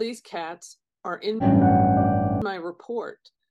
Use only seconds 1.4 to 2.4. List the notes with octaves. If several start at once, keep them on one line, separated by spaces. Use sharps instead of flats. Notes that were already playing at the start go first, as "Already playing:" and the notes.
Already playing: A1 G2 F#3 C#4 G5
F#5
D5